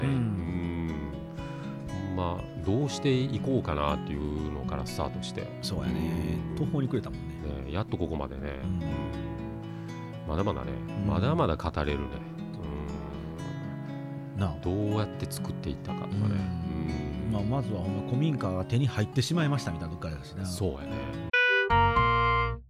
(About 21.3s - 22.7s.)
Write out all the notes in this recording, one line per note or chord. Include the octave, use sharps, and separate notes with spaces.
B4
G4
F#1 A#3 A#5
A#1 C6